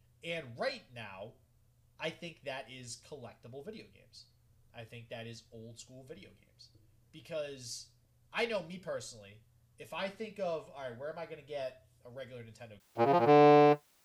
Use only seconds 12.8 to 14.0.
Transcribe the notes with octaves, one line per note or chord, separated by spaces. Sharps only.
A#2
C#3
F3
A#2
D3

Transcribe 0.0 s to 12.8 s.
And right now, I think that is collectible video games. I think that is old school video games. Because I know me personally, if I think of, all right, where am I going to get a regular Nintendo